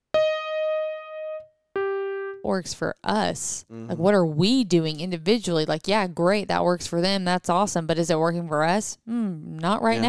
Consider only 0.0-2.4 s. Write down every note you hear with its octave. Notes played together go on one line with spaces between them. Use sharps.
D#5
G4